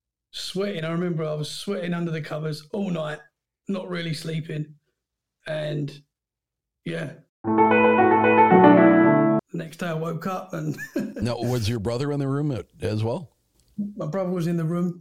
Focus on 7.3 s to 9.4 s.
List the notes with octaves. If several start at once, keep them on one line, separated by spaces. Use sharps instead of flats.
A2 A3
A4
B4
B4
A2 A3 F#4
A4
B4
A4
B2 F#3 A3 F#4
D4
E4
E4
D3 A3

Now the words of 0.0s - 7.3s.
sweating. I remember I was sweating under the covers all night, not really sleeping. And yeah,